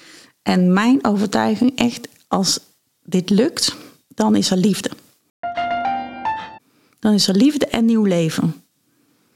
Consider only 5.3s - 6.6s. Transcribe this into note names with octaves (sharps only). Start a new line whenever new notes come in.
F5
F5
F5
G5
A5